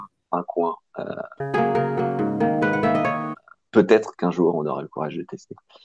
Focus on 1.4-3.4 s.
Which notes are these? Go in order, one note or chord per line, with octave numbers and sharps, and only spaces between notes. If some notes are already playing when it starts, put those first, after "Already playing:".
Already playing: C#3
F#3 A#3 G#4
C#3 A#4
F#3 A#3
G#2
D#3 A#3
G#2 B4
F#5
D#3 A#3 E5
D#5
D#3 C#5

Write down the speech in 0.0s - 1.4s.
un coin. Euh,